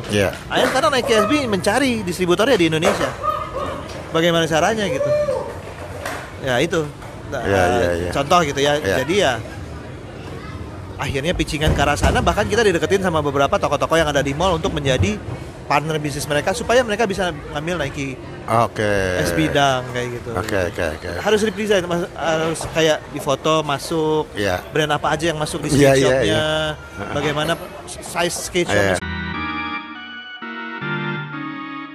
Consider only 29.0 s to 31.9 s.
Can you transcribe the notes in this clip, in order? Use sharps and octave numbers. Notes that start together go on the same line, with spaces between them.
E2 G3 F#4 A#5 B5
A#3 D4 D#4 G#5 D6
F#5
A#3 E4 F#4
D3 G3 A#3 F4 A5
C#4 D#4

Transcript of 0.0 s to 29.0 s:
Iya. Akhirnya sekarang Nike SB mencari distributornya di Indonesia. Bagaimana caranya gitu? Ya itu. Nah, Iya, iya, iya. Contoh gitu ya. Iya. Jadi ya akhirnya pitchingan ke arah sana bahkan kita dideketin sama beberapa toko-toko yang ada di mall untuk menjadi partner bisnis mereka supaya mereka bisa ngambil Nike Oke. SB Dunk kayak gitu. Oke, oke, oke. Harus represent, harus kayak di foto masuk Iya. brand apa aja yang masuk di Iya, skate shopnya, iya. bagaimana size skate shopnya Iya.